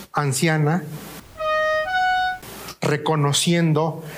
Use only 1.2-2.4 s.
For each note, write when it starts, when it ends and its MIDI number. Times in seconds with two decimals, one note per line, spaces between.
1.38 1.82 75
1.86 2.33 78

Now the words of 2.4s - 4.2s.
reconociendo